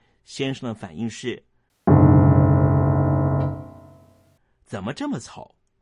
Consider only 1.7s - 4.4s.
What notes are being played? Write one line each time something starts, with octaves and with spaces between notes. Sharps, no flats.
F#1 B1 G#2 D3